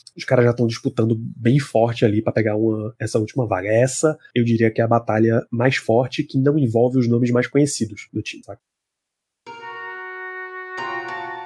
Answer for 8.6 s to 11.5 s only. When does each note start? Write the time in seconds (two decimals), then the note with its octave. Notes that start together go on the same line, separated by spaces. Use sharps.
9.47 A#4
9.61 F#4
10.77 F4 G5 A#5
11.08 A5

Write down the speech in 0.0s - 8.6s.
os caras já estão disputando bem forte ali para pegar uma, essa última vaga. Essa, eu diria que é a batalha mais forte que não envolve os nomes mais conhecidos do time, sabe?